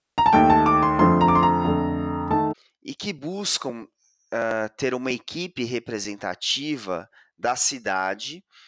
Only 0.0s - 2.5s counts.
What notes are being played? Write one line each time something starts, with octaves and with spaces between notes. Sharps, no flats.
A#5
A5
D#2 D#3 A3 G5
A5
D6
C6
F2 D3 F3 A3 C6
A#5
D6
C6
A#5
F2 D3 A3
D#3 A3 A5